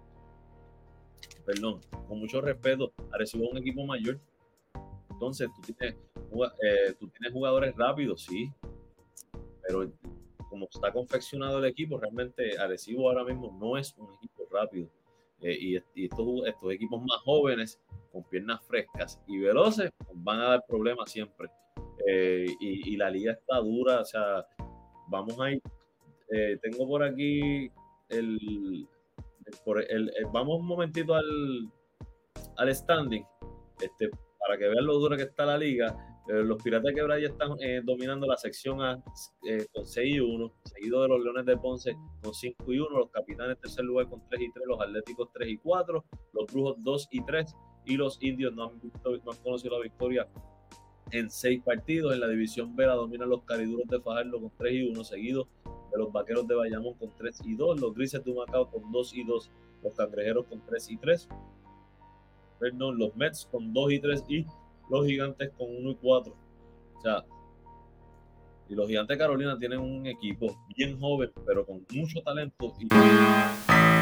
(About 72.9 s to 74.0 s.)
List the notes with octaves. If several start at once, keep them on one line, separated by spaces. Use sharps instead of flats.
A2 G#3
A1 D#6 B6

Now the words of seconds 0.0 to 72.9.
perdón, con mucho respeto, recibo un equipo mayor. Entonces, tú tienes, eh, tú tienes jugadores rápidos, sí, pero como está confeccionado el equipo, realmente Arecibo ahora mismo no es un equipo rápido. Eh, y, estos, equipos más jóvenes, con piernas frescas y veloces, van a dar problemas siempre. Eh, y, la liga está dura, o sea, vamos a ir. tengo por aquí el, el, eh, vamos un momentito al, al standing, este, para que vean lo dura que está la liga. Eh, los Piratas de Quebrada ya están eh, dominando la sección A con 6 y 1, seguido de los Leones de Ponce con 5 y 1, los Capitanes tercer lugar con 3 y 3, los Atléticos 3 y 4, los Brujos 2 y 3 y los Indios no han, no han conocido la victoria en 6 partidos. En la división B la dominan los Cariduros de Fajardo con 3 y 1, seguido de los Vaqueros de Bayamón con 3 y 2, los Grises de Humacao con 2 y 2, los Cangrejeros con 3 y 3, perdón, los Mets con 2 y 3 y los Gigantes con 1 y 4. O sea, y los Gigantes de Carolina tienen un equipo bien joven, pero con mucho talento y